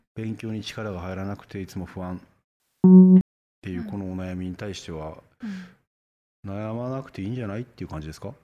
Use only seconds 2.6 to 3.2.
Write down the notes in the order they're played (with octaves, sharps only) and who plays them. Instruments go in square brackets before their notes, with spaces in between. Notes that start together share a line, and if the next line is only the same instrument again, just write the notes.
[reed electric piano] F#3